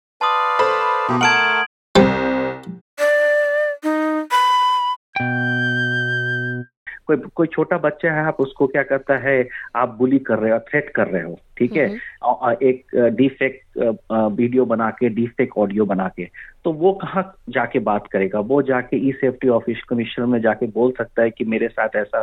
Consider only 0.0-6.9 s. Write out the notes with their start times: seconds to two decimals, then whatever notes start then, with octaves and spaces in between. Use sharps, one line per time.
0.21 B4 D5 F5 A5 C6 D#6
0.59 A4 C5 B5
1.09 B2 A#3 E4 G4
1.21 A3 A#4 F#5 A5 G#6 D7 F#7
1.96 C2 G3 C5
2.99 D5
3.83 D#4
4.31 B5
5.16 B2 G5 G6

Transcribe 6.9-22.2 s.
कोई कोई छोटा बच्चा है आप उसको क्या करता है आप बुली कर रहे हो थ्रेट कर रहे हो ठीक है? एक डीफेक वीडियो बना के डीफेक ऑडियो बना के तो वो कहाँ जाके बात करेगा? वो जाके ई सेफ्टी ऑफ़िस कमिश्नर में जाके बोल सकता है कि मेरे साथ ऐसा